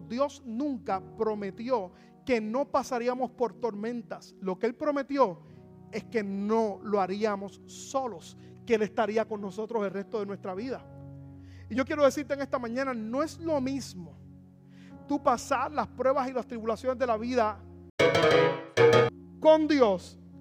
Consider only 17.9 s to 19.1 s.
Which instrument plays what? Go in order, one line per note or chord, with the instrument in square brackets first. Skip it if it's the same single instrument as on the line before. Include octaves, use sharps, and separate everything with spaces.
[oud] C#3 E3
E3
D#3
C#3 E3
B2 D#3
B2 D#3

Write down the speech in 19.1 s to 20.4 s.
con Dios